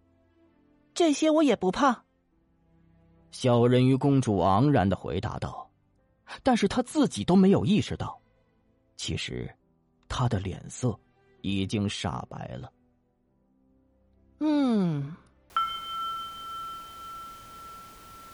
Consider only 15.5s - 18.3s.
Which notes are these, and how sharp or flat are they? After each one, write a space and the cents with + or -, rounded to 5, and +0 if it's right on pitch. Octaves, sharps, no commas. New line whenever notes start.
E6 +30